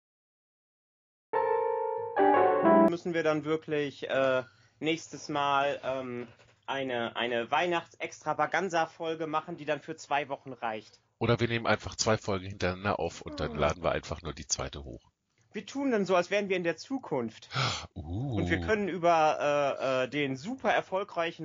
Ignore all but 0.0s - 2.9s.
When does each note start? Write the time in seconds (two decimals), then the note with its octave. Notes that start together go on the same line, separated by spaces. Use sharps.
1.33 A4 A#4 C5 A5
2.17 D4 G4 D5 G#5
2.34 F#4 A4 C5 C#5
2.63 F#3 G#3 D4 E4 G4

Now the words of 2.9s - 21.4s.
müssen wir dann wirklich äh, nächstes Mal ähm, eine, eine Weihnachts-Extravaganza-Folge machen, die dann für zwei Wochen reicht. Oder wir nehmen einfach zwei Folgen hintereinander auf und dann Oh. laden wir einfach nur die zweite hoch. Wir tun dann so, als wären wir in der Zukunft. Uh. Und wir können über äh, äh, den super erfolgreichen